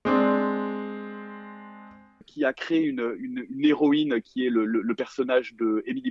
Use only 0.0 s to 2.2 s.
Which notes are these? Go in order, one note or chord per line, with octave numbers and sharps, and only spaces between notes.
G#3 C4 D4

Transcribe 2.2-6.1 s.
qui a créé une, héroïne qui est le, personnage de Emily